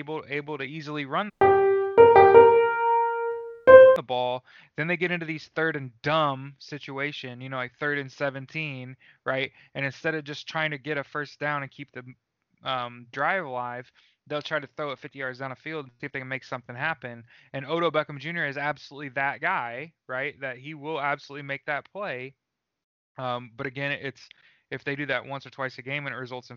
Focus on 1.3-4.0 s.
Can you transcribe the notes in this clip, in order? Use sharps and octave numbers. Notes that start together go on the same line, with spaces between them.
G4
A#4
G4
A#4
C5